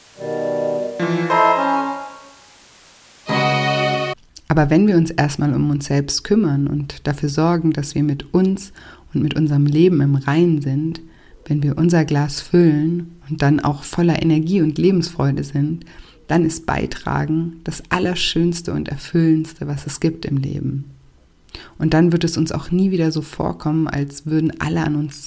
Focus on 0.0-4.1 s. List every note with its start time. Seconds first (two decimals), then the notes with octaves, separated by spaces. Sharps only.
0.17 B2 D#3 G3
0.99 E3 F3
1.30 E4 A4 C5 D#5 A#5 C6
1.57 C#4
3.29 C#2 F#4 D#5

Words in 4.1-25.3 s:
Aber wenn wir uns erstmal um uns selbst kümmern und dafür sorgen, dass wir mit uns und mit unserem Leben im Reinen sind, wenn wir unser Glas füllen und dann auch voller Energie und Lebensfreude sind, dann ist Beitragen das Allerschönste und Erfüllendste, was es gibt im Leben. Und dann wird es uns auch nie wieder so vorkommen, als würden alle an uns